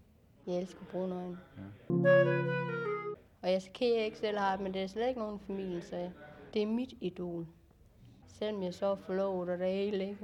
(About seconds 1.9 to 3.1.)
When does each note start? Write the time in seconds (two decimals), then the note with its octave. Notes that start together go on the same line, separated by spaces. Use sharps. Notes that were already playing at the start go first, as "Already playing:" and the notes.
Already playing: C#3 F3 A#3 F4
2.03 C#5
2.24 B4
2.44 B4
2.64 B4
2.68 A#4
2.85 G#4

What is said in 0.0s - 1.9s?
Jeg elsker brune øjne. Ja.